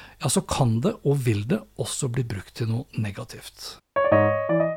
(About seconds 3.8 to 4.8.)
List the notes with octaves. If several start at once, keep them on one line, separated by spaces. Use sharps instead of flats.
C#5
D5
G#2 C#5 D#5
E3 D5
D#5